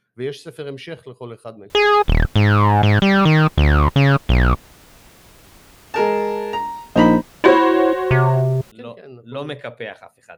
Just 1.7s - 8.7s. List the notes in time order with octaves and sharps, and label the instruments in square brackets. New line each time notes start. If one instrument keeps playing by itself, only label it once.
[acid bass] G#4
D#1
G#2
G#2
G3
D#3
D2
C#3
B1
[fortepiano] G#3 A#4 A5
A#5
[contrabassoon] A#1 [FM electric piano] D#4 D#5 [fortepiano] C5 A#5 B5
[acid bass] E4 [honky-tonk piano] F#4 C5 C#5
[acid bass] C3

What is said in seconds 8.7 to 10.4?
לא, כן, כן, לא מקפח אף אחד.